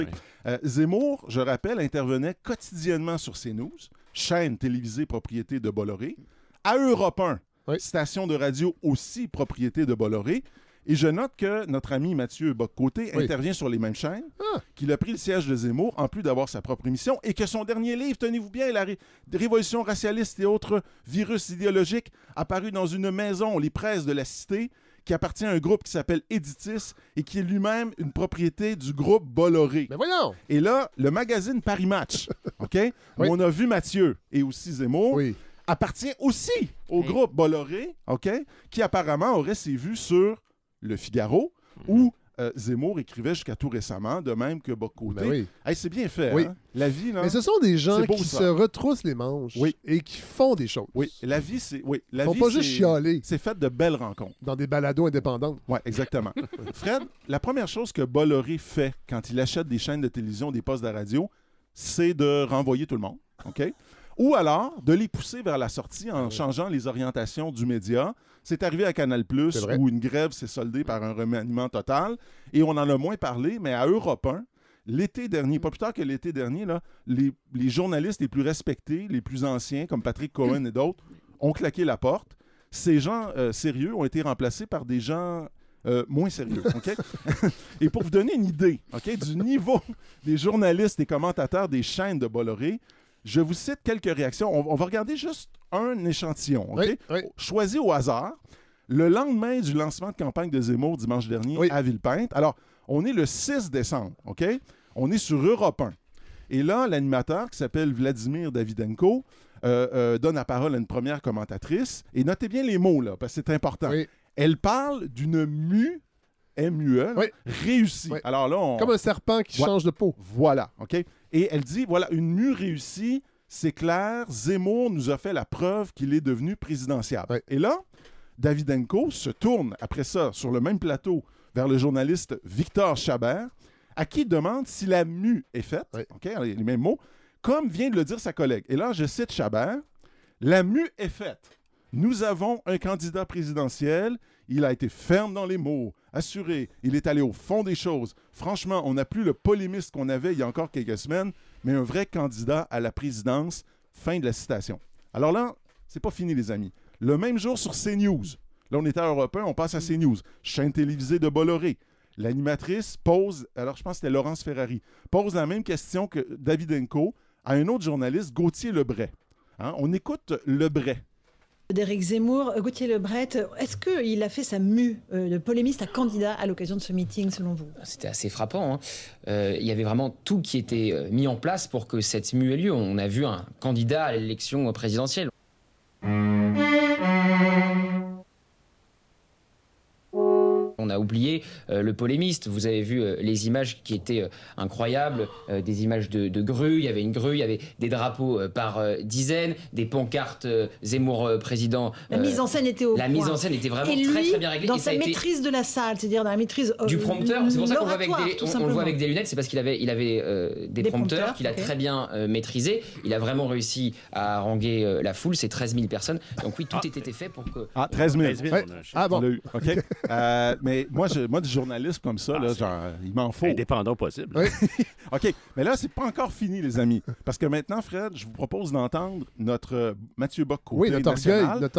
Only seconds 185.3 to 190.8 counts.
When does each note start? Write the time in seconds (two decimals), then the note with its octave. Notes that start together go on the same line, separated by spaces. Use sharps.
186.04 G#2
186.57 D4
187.00 F#3
190.15 G#3 F#4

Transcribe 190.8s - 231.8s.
On a oublié euh, le polémiste. Vous avez vu euh, les images qui étaient incroyables, des images de, de grues. Il y avait une grue, il y avait des drapeaux par dizaines, des pancartes Zemmour président. La mise en scène était au La point. mise en scène était vraiment lui, très très bien réglée. dans et sa été maîtrise de la salle, c'est-à-dire dans la maîtrise du prompteur. C'est pour ça qu'on le voit avec des, tout on- on, le simplement. voit avec des lunettes. C'est parce qu'il avait, il avait euh, des, Des prompteurs, prompteurs, qu'il a très bien euh, maîtrisé. Il a vraiment réussi à haranguer euh, la foule. C'est 13 000 personnes. Donc oui, tout Ah. était fait pour que. Ah, 13 000. 13 000, Ouais. on a un chiffre. Ah On bon. eu. OK. Euh, mais moi, je, moi, du journalisme comme ça, Ah, là, c'est- genre, il m'en faut. Indépendant possible. OK. Mais là, c'est pas encore fini, les amis. Parce que maintenant, Fred, je vous propose d'entendre notre Mathieu Bock Oui, notre orgueil, notre